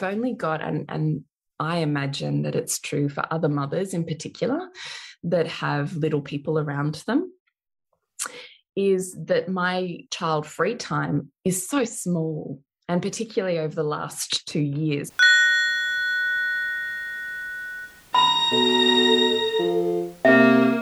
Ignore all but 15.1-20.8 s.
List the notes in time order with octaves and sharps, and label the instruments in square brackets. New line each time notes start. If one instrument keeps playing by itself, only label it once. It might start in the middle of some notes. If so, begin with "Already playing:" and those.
[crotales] F#6 A#6
[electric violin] A#5 A#6 [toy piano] B5
[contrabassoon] B2 [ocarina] A4
[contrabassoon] F3
[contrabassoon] C3 [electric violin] A#3 [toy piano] E5